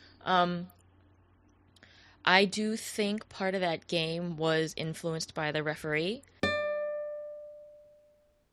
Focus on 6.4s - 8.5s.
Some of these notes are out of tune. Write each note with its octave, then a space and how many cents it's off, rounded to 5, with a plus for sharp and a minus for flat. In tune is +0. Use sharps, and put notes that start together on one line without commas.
D5 +20